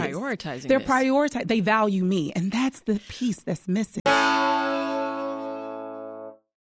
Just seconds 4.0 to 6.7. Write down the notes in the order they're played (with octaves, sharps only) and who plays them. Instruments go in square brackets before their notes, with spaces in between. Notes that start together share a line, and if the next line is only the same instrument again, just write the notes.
[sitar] A2 C#4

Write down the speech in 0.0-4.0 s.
They're is. Prioritizing. They're prioritizing. They value me, and that's the piece that's missing.